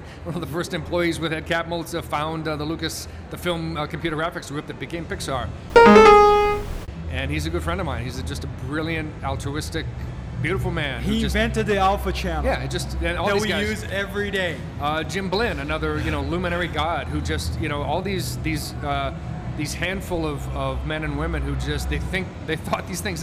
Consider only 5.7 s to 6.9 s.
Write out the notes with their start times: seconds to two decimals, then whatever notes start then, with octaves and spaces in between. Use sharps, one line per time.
5.76 A#4
5.86 G#3
5.96 A4
6.05 G#4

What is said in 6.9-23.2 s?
And he's a good friend of mine. He's a, just a brilliant, altruistic, beautiful man. He just, invented the Alpha channel. Yeah, it just and all that these we guys. use every day. uh, Jim Blinn, another you know luminary god, who just you know all these these uh, these handful of, of men and women who just they think they thought these things